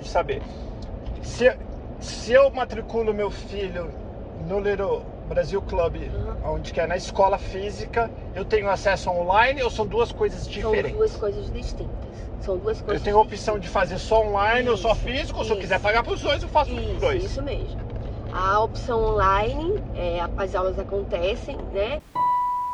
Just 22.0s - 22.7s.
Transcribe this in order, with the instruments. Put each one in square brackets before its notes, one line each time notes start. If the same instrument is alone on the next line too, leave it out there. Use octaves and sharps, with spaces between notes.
[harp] B5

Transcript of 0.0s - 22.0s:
de saber. Se, se eu matriculo meu filho no Little Brasil Club, Uhum. onde que é na escola física, eu tenho acesso online ou são duas coisas São diferentes? duas coisas distintas. São duas Eu coisas tenho a opção de fazer só online ou só Isso, físico, ou se eu isso. quiser pagar para os dois, eu faço os Isso, dois. isso mesmo. A opção online, é, as aulas acontecem, né?